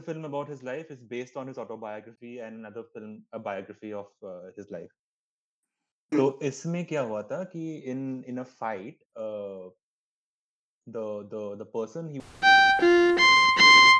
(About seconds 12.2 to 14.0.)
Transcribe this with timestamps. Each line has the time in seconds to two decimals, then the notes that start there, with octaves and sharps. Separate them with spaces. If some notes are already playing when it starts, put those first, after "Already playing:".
12.44 G5
12.81 F4
13.19 C6
13.58 C6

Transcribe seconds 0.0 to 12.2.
a film about his life. It's based on his autobiography and another film, a biography of uh, his life. तो इसमें क्या हुआ था कि in in a fight, uh, the the the person he